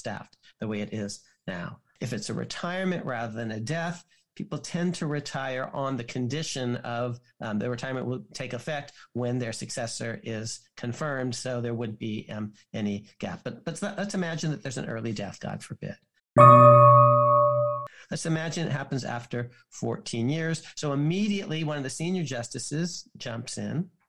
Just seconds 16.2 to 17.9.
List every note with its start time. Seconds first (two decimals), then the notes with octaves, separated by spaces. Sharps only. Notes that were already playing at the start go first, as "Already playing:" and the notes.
16.36 B2 D5 C#6 D#6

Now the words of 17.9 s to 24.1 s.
Let's imagine it happens after 14 years. So immediately one of the senior justices jumps in